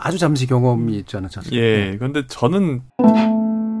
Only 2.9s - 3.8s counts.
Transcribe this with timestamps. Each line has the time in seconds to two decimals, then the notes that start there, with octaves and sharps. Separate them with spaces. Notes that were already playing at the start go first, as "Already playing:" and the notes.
2.99 B3
3.04 A3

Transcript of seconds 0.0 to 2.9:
아주 잠시 경험이 있지 않으셨어요? 예. 그런데 저는